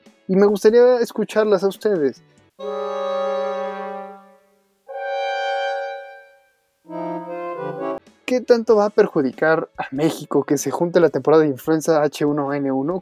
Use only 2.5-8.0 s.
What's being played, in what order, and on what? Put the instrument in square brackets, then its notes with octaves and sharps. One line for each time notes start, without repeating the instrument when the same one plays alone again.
[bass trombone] G3 [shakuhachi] G#4 [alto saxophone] C#5
[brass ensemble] A#4 C5 C#5 F#5 G5
[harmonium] F3 D#4 E4
F4 C5
D3 F3 G4 B4
C#4 E4 G4 C#5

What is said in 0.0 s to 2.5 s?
Y me gustaría escucharlas a ustedes.